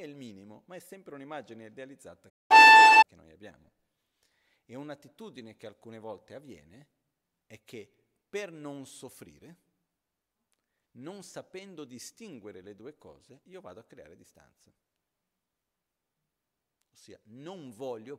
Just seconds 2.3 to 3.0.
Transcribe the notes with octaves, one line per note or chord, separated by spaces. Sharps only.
A5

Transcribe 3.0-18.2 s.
che noi abbiamo. E un'attitudine che alcune volte avviene è che per non soffrire, non sapendo distinguere le due cose, io vado a creare distanza. Ossia, non voglio